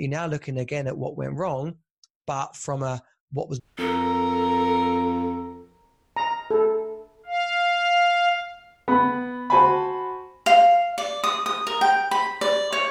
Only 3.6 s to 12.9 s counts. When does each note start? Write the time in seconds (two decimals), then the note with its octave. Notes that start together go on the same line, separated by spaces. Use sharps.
3.78 F2 A4 A#4 A#5
6.16 A#5
6.51 A4
7.26 F5
8.88 B3 B5
9.50 F#4 C5 G#5 A5 B5
10.46 F5
10.98 D5
11.24 D#6
11.46 D#6
11.67 A#4
11.81 G5
12.11 B5
12.41 D5
12.72 C#5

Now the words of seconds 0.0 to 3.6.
you're now looking again at what went wrong, but from a, what was